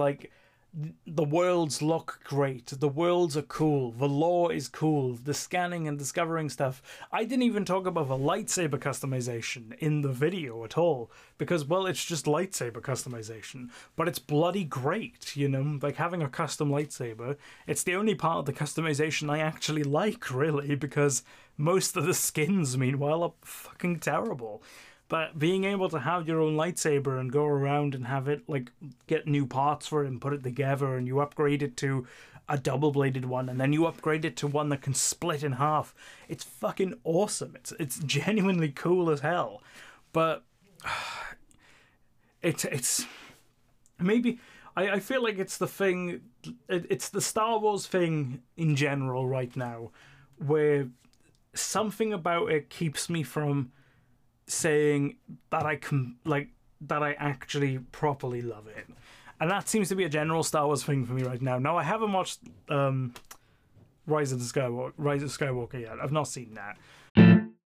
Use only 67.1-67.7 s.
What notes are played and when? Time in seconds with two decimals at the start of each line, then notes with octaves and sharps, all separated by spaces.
67.17 A2 F3 A3